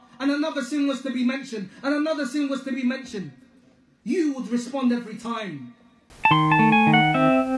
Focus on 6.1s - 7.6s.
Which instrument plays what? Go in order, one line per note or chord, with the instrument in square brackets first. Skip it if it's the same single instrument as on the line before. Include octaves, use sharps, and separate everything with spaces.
[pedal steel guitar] A5
D#3 C6
A5
A3
G#5
D#3
F#5
C4 E5